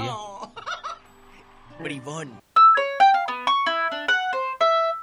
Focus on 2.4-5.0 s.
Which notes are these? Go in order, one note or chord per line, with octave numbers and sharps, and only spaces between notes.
E6
C#5
G5
F5
B3
C#6
E4
D4
F#5
C5
E5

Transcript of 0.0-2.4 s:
Oh. Bribón.